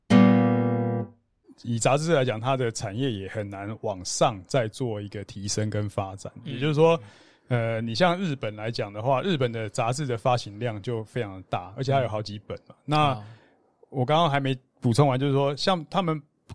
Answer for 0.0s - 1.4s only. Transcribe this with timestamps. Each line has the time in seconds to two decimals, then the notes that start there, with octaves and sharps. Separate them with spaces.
0.10 A#2 G3 A#3 B3